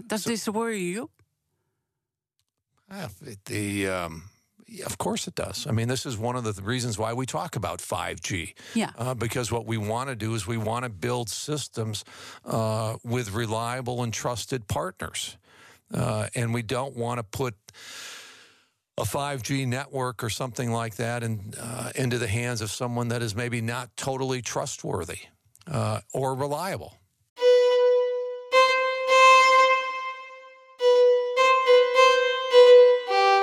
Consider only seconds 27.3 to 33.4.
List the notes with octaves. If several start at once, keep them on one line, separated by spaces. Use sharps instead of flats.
B4
C5
C5
B4
C5
B4
C5
B4
G4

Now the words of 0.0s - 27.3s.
Does this worry you? Uh, the um, yeah, of course it does. I mean, this is one of the reasons why we talk about 5G. Yeah. Uh, because what we want to do is we want to build systems uh, with reliable and trusted partners, uh, and we don't want to put a 5G network or something like that in, uh, into the hands of someone that is maybe not totally trustworthy uh, or reliable.